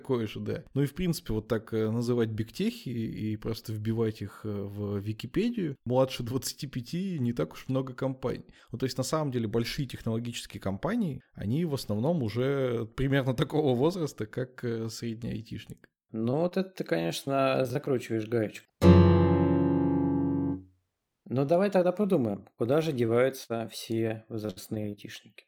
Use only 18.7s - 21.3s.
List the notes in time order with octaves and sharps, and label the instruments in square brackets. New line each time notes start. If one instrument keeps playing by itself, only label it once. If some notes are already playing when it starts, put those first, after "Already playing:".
[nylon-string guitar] F#2 C#3 E3 F3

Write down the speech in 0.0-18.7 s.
такой же, да. Ну и, в принципе, вот так э, называть бигтехи и просто вбивать их э, в Википедию, младше 25 не так уж много компаний. Ну, то есть, на самом деле, большие технологические компании, они в основном уже примерно такого возраста, как средний айтишник. Ну, вот это ты, конечно, закручиваешь гаечку.